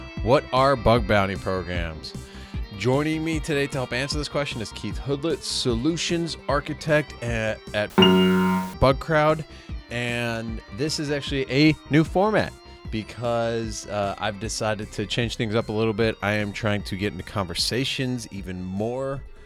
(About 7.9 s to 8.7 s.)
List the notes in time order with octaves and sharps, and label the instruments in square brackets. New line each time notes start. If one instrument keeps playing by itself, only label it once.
[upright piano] F#2 F7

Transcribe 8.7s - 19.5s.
BugCrowd and this is actually a new format because uh, I've decided to change things up a little bit. I am trying to get into conversations even more